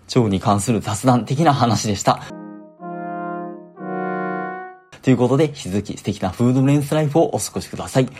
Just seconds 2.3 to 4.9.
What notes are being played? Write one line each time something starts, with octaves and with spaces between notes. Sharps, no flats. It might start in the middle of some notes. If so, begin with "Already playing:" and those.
Already playing: F3 G#3 D#4
F3 G#3 D#4 F4
D#3 F#3 B3 F4 F#4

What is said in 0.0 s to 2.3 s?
腸に関する雑談的な話でした。